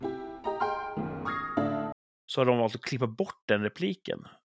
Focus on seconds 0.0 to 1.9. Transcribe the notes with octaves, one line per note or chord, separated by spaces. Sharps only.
C3 E4 G4
G4 D#5 A#5
G#4 G5 C6 F6
F#1 B1 D#3
C#6 D#6 F6 G#6 A#6 C7
A2 D3 D4 E5 F5 A5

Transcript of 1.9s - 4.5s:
så har de valt att klippa bort den repliken.